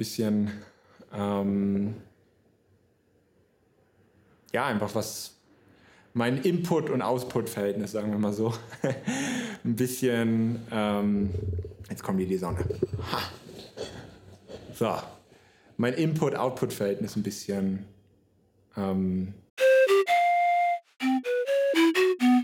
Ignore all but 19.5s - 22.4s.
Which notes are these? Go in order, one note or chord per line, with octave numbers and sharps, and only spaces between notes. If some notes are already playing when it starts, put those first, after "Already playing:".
C5
G4
F5
C4
B4
C#5
E4
F#4
B3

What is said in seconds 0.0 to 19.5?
bisschen ähm, ja, einfach was mein Input- und Output-Verhältnis, sagen wir mal so, ein bisschen, ähm, jetzt kommt hier die Sonne. Ha. So, mein Input-Output-Verhältnis ein bisschen ähm,